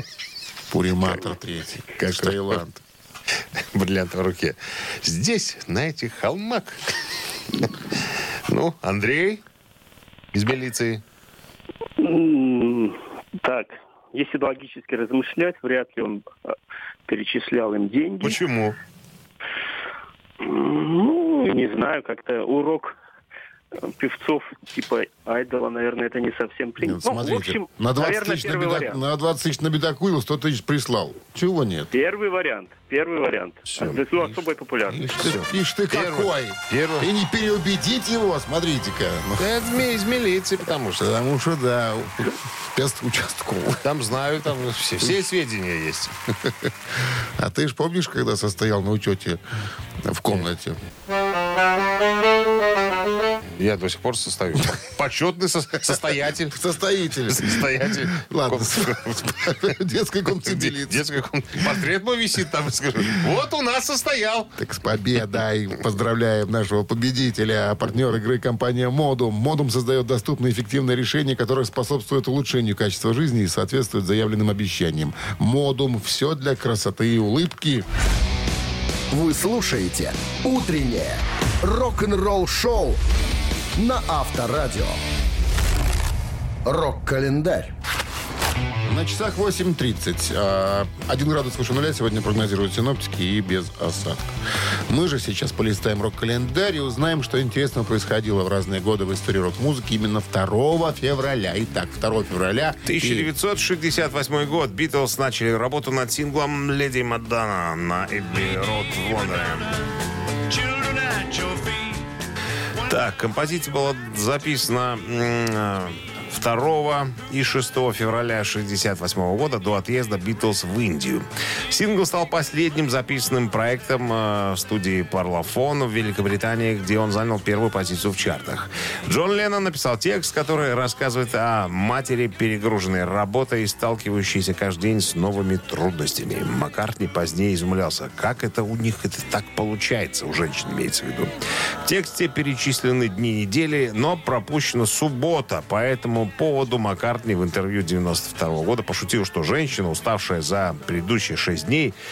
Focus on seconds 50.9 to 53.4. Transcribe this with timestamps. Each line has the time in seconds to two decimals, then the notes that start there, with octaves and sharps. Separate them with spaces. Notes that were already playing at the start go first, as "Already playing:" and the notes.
51.10 G3
51.32 F3
51.55 F#3
51.77 G3
51.99 G#3
52.23 A3
52.45 A3
52.60 G#3
52.75 G3
52.90 F#3
53.04 G#3
53.20 A3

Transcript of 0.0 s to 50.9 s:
Пуриматор Третий. Как Таиланд. Бриллиант в руке. Здесь, на этих холмах. Ну, Андрей из милиции. Так, если логически размышлять, вряд ли он э, перечислял им деньги. Почему? Ну, не знаю, как-то урок э, певцов типа Айдола, наверное, это не совсем принято. Нет, Ну, смотрите, в общем, на 20 наверное, тысяч на, первый бедок- вариант. на 20 тысяч на бедокуил, 100 тысяч прислал. Чего нет? Первый вариант. Первый вариант. Всё. Ввиду особой популярности. Ишь ты, ишь ты Первый. какой! Первый. И не переубедить его, смотрите-ка. Ну, Это змей из милиции, потому что Потому что, да, пест участковый. там знаю, там все, все сведения есть. А ты ж помнишь, когда состоял на учете в комнате?